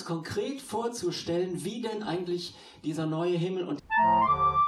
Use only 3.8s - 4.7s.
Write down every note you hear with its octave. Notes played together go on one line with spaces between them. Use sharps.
A5
A2 F3 A3 A#5
C6
D#2 D3 F3 D6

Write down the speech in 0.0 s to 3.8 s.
konkret vorzustellen, wie denn eigentlich dieser neue Himmel und